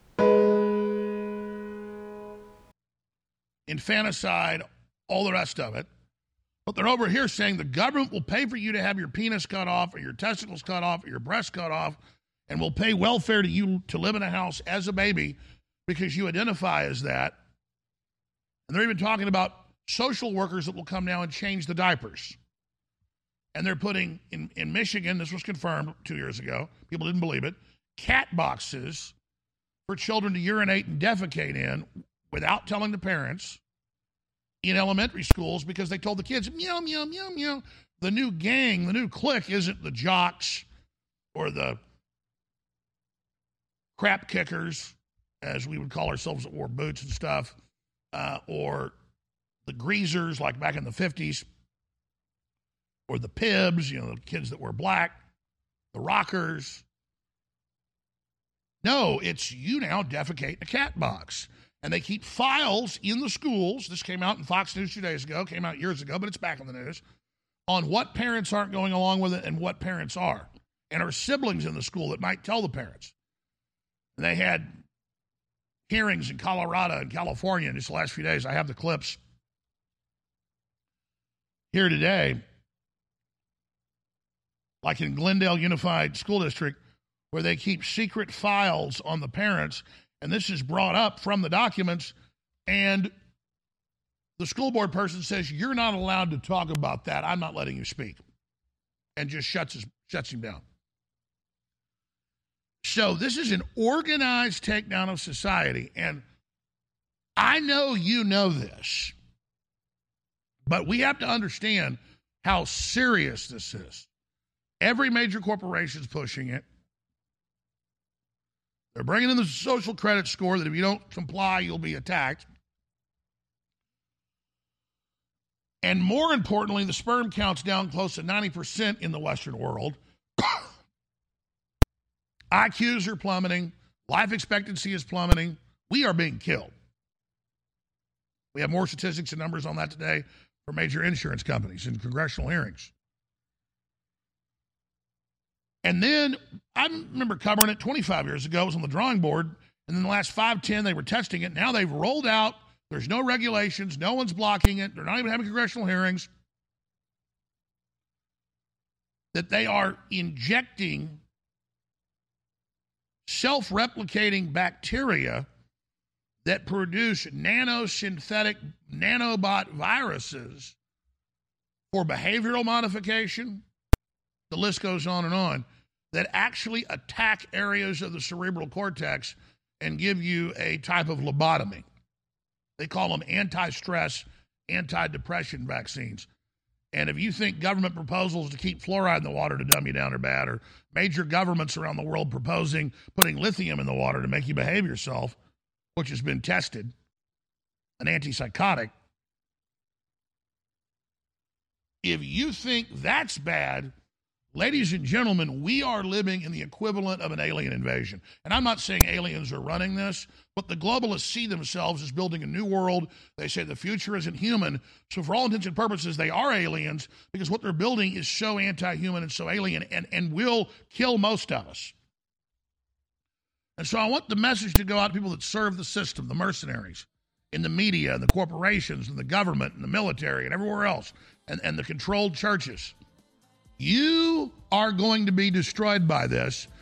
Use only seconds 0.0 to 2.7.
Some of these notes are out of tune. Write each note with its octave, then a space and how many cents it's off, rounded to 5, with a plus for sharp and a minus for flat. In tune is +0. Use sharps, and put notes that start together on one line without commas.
G#3 +5 B4 +0